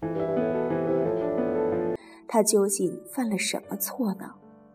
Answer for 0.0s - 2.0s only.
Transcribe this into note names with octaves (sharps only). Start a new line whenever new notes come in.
F2 E3
G2
E4
G2
A2 B3
B2 A4
C3 E3
C3 E4
A2 F3
D4
B3
A4
F3